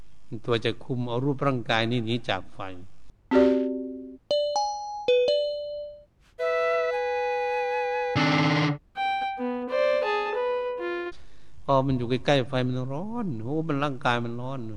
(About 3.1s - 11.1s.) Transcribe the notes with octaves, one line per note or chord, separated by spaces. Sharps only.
C4 F#4 G4 D5
D5
G#5
B4
D5
B4 E5
G#5
D#3 C4 D4
G5
B3
C5 D5
G#4 A5
B4
F4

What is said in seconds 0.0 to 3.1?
ตัวจะคุมเอารูปร่างกายนี้หนีจากไฟ